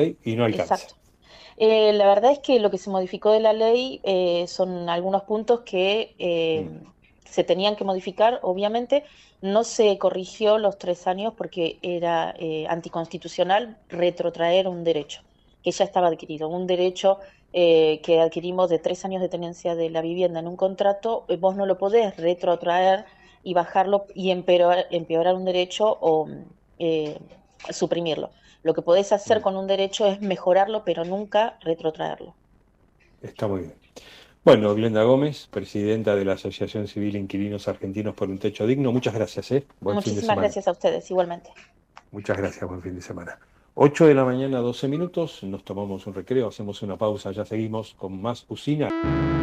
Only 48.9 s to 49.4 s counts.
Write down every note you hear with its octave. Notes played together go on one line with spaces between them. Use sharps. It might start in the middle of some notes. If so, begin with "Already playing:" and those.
Already playing: E4
D2 C#3 E3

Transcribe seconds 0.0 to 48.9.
ley y no alcanza. Exacto. Eh, la verdad es que lo que se modificó de la ley eh, son algunos puntos que eh, Mm. se tenían que modificar, obviamente. No se corrigió los tres años porque era eh, anticonstitucional retrotraer un derecho que ya estaba adquirido, un derecho eh, que adquirimos de tres años de tenencia de la vivienda en un contrato, vos no lo podés retrotraer y bajarlo y empeorar, empeorar un derecho o eh, suprimirlo. Lo que podés hacer Mm. con un derecho es mejorarlo, pero nunca retrotraerlo. Está muy bien. Bueno, Glenda Gómez, presidenta de la Asociación Civil Inquilinos Argentinos por un Techo Digno, muchas gracias, ¿eh? Buen fin de Muchísimas semana. gracias a ustedes, igualmente. Muchas gracias, buen fin de semana. 8 de la mañana, 12 minutos, nos tomamos un recreo, hacemos una pausa, ya seguimos con más usina.